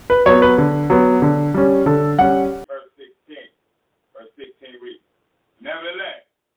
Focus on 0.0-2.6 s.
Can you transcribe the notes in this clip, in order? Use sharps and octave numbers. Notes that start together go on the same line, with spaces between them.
B4
F#3 B3 C#5
B4
D3
F#3 B3
D3
G3 C#4
D3 A4
G3 C#4 F#5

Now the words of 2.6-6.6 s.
verse 16. Verse 16 reads, Nevertheless,